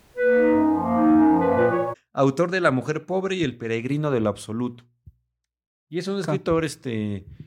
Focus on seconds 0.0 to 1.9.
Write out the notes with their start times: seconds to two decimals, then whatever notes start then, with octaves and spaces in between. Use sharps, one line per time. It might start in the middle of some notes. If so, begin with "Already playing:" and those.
0.17 A#3 B4
0.32 D#4
0.48 F#2
0.64 F3
0.79 A#3
0.94 D#4
1.10 F#2
1.26 F3
1.41 A#3 B4
1.56 A#2 B4
1.71 A#2 C#5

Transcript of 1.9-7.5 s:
autor de La mujer pobre y El peregrino de lo absoluto. Y es un escritor, este,